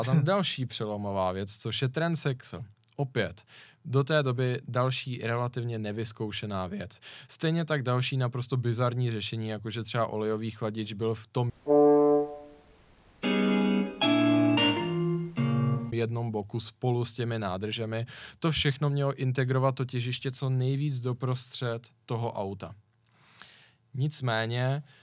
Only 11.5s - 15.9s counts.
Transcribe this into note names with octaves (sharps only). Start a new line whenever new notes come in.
D3
G3 B3 C#4 D#4 G#4
A#2 G3 D4 E4 E5 G#5
G#2 D4 A#4 A#5
E3 F4
A#2 C#3 A#3